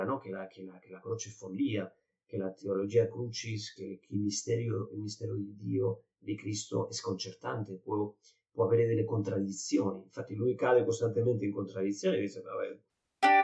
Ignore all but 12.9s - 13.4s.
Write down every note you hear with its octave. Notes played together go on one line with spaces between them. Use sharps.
D4 G4